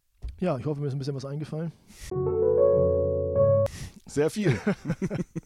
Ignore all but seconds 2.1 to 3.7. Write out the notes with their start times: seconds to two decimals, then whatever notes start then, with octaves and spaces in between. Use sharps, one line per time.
2.11 F2 C#3 F#4
2.26 A4
2.42 B4
2.58 C#5
2.73 F2 C#3
3.36 G#2 C#5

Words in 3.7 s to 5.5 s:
Sehr viel.